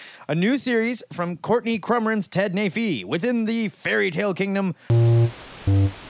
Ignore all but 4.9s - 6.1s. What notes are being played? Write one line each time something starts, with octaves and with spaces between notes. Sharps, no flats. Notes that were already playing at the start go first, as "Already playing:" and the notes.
Already playing: A#2
G2